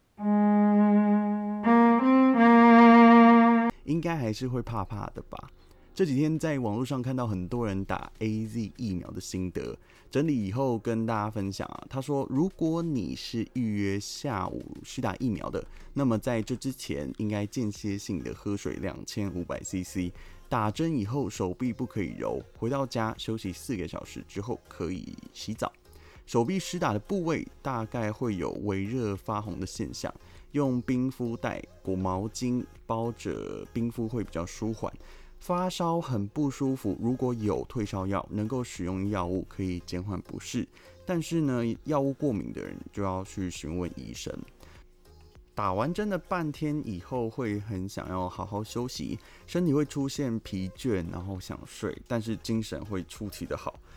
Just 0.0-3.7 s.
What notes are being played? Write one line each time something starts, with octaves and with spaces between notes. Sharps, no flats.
G#3
A#3
C4
A#3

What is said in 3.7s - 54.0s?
应该还是会怕怕的吧。这几天在网络上看到很多人打 AZ 疫苗的心得，整理以后跟大家分享啊。他说，如果你是预约下午施打疫苗的，那么在这之前应该间歇性的喝水两千五百 CC，打针以后手臂不可以揉，回到家休息四个小时之后可以洗澡。手臂施打的部位大概会有微热发红的现象，用冰敷袋裹毛巾包着冰敷会比较舒缓。发烧很不舒服，如果有退烧药，能够使用药物可以减缓不适。但是呢，药物过敏的人就要去询问医生。打完针的半天以后，会很想要好好休息，身体会出现疲倦，然后想睡，但是精神会出奇的好。